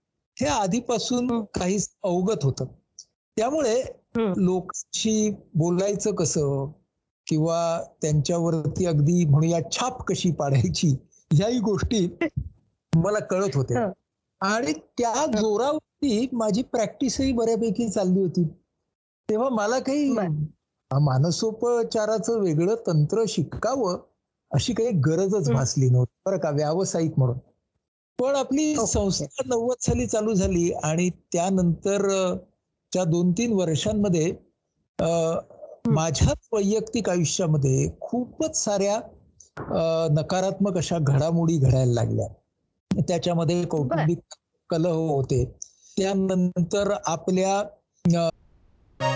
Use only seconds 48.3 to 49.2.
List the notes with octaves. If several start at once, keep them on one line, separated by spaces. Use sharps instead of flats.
C3 C#5 D#5 A#5